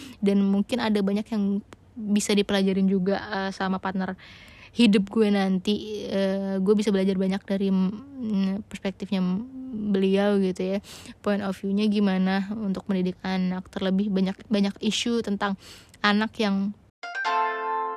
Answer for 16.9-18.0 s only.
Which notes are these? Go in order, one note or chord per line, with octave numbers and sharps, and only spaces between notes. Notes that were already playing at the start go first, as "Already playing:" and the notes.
F5
G5
A3 C4 F4 A4 F5 A5